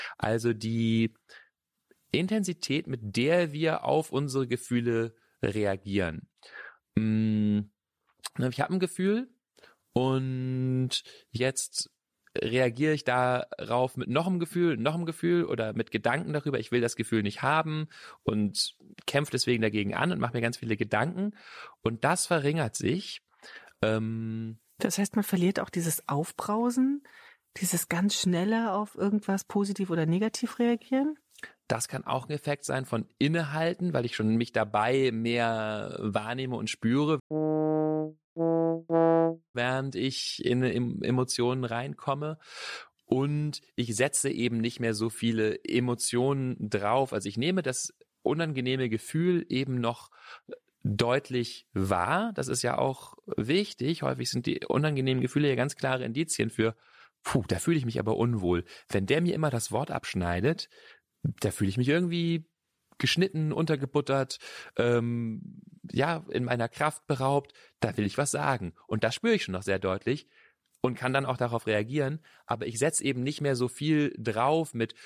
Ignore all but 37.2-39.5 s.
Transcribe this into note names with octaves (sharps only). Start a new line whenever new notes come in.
D#3
E3
E3